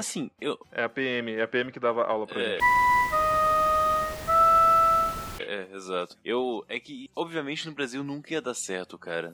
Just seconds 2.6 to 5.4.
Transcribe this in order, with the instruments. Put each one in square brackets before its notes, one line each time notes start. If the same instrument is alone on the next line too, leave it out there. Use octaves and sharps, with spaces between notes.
[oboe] B5
D#5
E5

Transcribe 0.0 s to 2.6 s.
Assim, eu. É a PM, é a PM que dava aula pra gente.